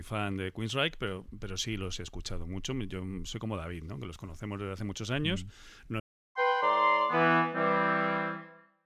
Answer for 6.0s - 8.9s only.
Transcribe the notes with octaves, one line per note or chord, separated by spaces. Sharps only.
B4 G5 B5 C6
A2 D5 A#5 C6
E3 B3
E3 G3 C4